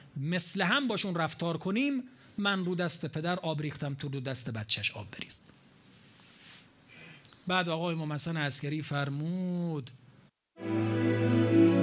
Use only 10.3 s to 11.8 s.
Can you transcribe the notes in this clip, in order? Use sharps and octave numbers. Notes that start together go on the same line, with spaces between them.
A2 G3 B3 E4
B4
A4
A2 F#3 C#4 E4 B4